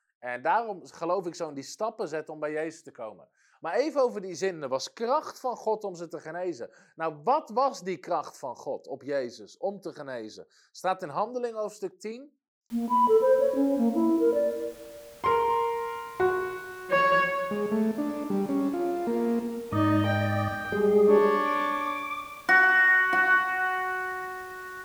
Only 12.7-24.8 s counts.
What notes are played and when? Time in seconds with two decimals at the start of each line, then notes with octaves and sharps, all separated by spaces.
12.71 A#3
12.89 B5
13.09 A4
13.22 C5
13.40 C#5
13.56 C#4
13.78 A#3
13.95 E4
14.19 A#4
14.34 D5
15.24 A#4 C6
16.20 F#4
16.91 C#5
17.51 G#3
17.71 A3
17.98 D4
18.30 G3
18.49 C#4
18.73 F4
19.07 A#3
19.72 G#2 D#4 D5 D#5
20.06 G5
20.72 G3 G#3 G#4
21.06 D4 C#5
21.46 D6
22.49 F#4
23.13 F#4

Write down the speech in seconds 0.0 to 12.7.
En daarom geloof ik zo in die stappen zetten om bij Jezus te komen. Maar even over die zin. Er was kracht van God om ze te genezen. Nou, wat was die kracht van God op Jezus om te genezen? Staat in Handeling hoofdstuk 10,